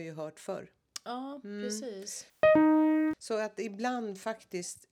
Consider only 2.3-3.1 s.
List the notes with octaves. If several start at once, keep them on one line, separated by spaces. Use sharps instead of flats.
D#5
D#4